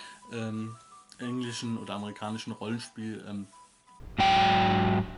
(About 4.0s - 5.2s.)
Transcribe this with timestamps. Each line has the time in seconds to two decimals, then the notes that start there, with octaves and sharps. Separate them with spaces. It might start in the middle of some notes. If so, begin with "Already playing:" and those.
4.18 G#2 F#3 G5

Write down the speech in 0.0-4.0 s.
ähm, englischen oder amerikanischen Rollenspiel, ähm,